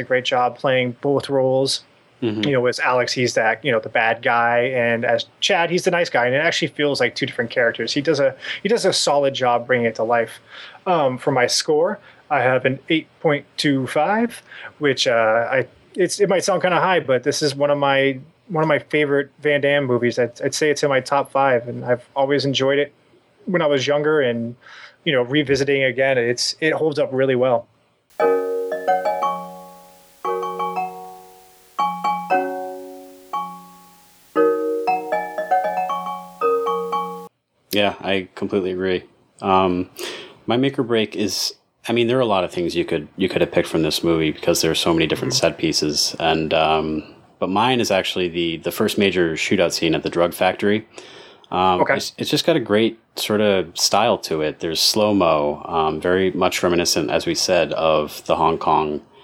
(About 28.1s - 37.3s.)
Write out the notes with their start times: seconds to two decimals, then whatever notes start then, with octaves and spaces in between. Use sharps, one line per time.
28.20 C#4 F#4 A#4 C#5 D#5 G#5
28.72 D#5
28.88 C#5 F#5
29.05 D#5 G#5
29.22 G#5 C#6
30.25 F#4 A#4 C#5 G#5 C#6
30.42 G#5 C#6
30.59 G#5 C#6
30.76 F#5 A#5
31.79 G#5 C#6
32.04 G#5 C#6
32.30 C#4 F#4 C#5 F#5 A#5
33.33 G#5 C#6
34.36 D#4 F#4 A#4 C#5
34.87 F#5 A#5
35.12 D#5 G#5
35.38 D#5
35.51 C#5 F#5
35.64 D#5 G#5
35.77 F#5 A#5
35.89 G#5 C#6
36.06 G#5 C#6
36.41 C#4 A#4 C#5 A#5 D#6
36.66 G#5 C#6
36.92 G#5 C#6